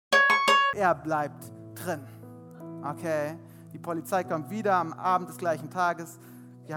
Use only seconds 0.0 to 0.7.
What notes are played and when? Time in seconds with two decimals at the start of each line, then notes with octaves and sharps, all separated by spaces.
0.12 C#5
0.30 C#6
0.48 C#5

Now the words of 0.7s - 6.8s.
er bleibt drin. Okay? Die Polizei kommt wieder am Abend des gleichen Tages. Wir